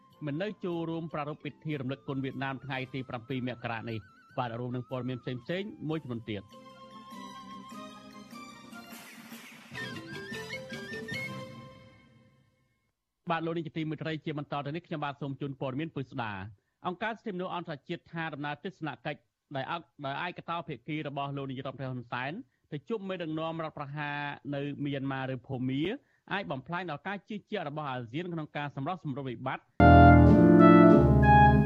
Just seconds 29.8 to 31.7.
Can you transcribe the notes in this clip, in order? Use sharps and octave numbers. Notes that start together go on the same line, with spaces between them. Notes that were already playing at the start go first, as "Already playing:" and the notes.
Already playing: E2 B2 G#3 D4 F5
A2 F3 A3 D4
E5
D2 C3 G#3
G#5